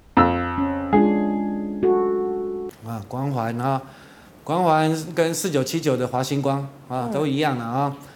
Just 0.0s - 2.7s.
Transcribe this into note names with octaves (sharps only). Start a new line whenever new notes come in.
F2 E6
C#4
G#3 D4 F4 G#4
F#4 A4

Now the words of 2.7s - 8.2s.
啊，光环啊，光环跟四九七九的华星光啊、嗯、都一样了啊。